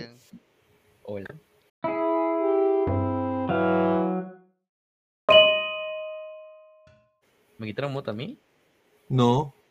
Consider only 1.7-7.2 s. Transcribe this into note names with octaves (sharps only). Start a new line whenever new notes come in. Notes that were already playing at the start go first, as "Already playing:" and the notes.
E4 G#4
G4
G2 C4
E3 F#3 F5
D#5 C6 D#7 F#7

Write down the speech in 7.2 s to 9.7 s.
¿Me quitaron moto a mí? No,